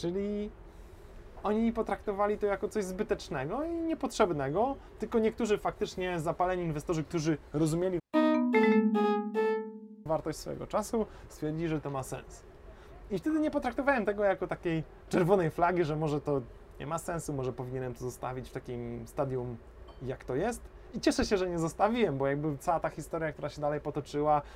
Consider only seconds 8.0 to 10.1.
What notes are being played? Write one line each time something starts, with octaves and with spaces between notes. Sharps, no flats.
B3 D#4
B3
A3 A4
G#3
A3
G#4
A4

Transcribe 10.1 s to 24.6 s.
wartość swojego czasu, stwierdzili, że to ma sens. I wtedy nie potraktowałem tego jako takiej czerwonej flagi, że może to nie ma sensu, może powinienem to zostawić w takim stadium, jak to jest. I cieszę się, że nie zostawiłem, bo jakby cała ta historia, która się dalej potoczyła,